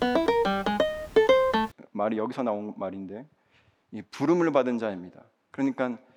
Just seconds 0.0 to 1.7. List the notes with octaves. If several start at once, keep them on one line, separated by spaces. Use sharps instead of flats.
B3
E4
A#4
G3
G#3
D#5
A4
C5
A3